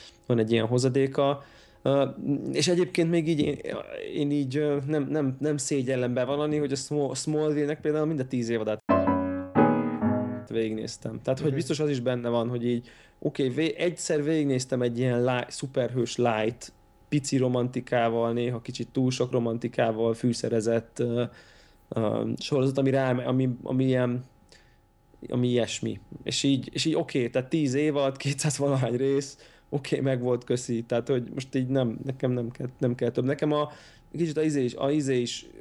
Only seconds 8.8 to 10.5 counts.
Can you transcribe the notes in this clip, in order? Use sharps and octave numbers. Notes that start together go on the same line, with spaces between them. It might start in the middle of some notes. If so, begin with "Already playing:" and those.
F#2 D5 E5 C6
F#2 B5
A#2 D#3 F#3 B3 G#4
G#2 B2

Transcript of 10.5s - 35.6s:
végignéztem. Tehát, hogy mhm. biztos az is benne van, hogy így oké, okay, egyszer végignéztem egy ilyen light, szuperhős light, pici romantikával, néha kicsit túl sok romantikával fűszerezett uh, uh, sorozat, ami, rá, ami, ami ilyen ami ilyesmi. És így, és így oké, okay, tehát 10 évad, 200 valahány rész, oké, okay, meg volt, köszi. Tehát, hogy most így nem, nekem nem kell, nem kell több. Nekem a kicsit a izé is, a izé is